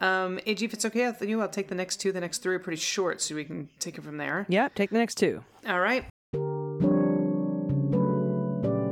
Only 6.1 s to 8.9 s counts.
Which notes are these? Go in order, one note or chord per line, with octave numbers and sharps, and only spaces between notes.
D3 G4 A#4
F3 G3 C4 D4 G4 C#5
C#3
F#3 A3 B4
A#2 C#4 G4 D5